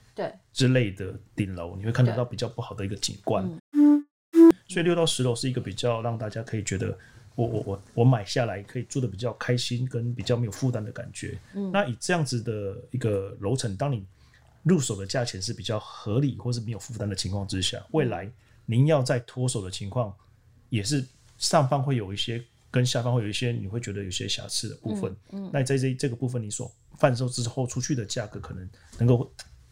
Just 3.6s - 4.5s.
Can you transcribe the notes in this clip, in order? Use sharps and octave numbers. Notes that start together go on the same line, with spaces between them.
D4
E4